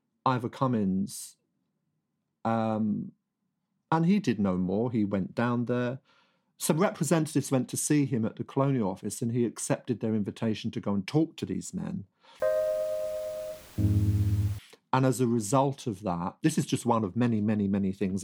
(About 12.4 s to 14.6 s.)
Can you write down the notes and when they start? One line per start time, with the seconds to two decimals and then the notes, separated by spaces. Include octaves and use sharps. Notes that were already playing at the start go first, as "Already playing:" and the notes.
12.42 C5 D#5
13.78 F2 G#2